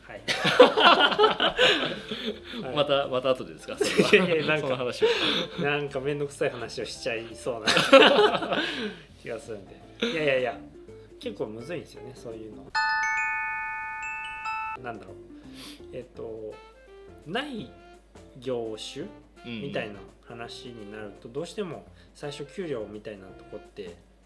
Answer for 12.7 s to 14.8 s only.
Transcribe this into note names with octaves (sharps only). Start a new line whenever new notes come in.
A5 D#6 F#6 A6
A6
C#7
D#7
E7
F#7
A5 E6 E7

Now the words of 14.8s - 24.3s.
なんだろう。えっ、とない業種みたいなな話になるとどうしても最初給料みたいなとこって